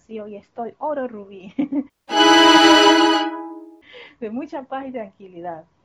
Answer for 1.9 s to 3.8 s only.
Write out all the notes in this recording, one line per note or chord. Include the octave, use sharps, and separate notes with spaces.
D#4 E4 G#4 G#5 B5 F#6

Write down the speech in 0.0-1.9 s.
Sí, hoy estoy oro rubí,